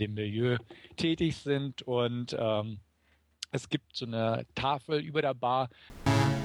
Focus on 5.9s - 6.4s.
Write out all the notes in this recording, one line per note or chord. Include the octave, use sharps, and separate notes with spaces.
A2 C#3